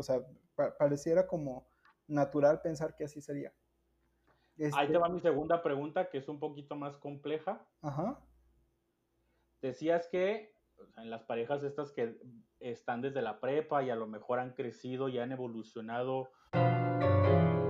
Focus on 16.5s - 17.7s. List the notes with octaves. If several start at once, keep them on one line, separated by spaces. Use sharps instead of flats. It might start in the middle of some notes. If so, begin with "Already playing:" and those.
B2 F3 D4 C5 F5 B5
G2 C#5 D5 B6
E3 F4 G#4 C5 D5 B5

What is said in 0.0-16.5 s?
O sea, pareciera como natural pensar que así sería. Ahí te va mi segunda pregunta, que es un poquito más compleja. Ajá. Decías que en las parejas estas que están desde la prepa y a lo mejor han crecido y han evolucionado